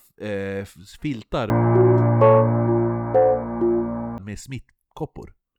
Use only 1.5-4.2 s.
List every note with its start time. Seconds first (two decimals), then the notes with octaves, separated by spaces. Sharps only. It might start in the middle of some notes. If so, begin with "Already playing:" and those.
Already playing: A#1 A#2
1.75 F#4
2.21 A4 C#5 A5 C#6
2.68 F4
3.14 A4 C5 F#5
3.61 F4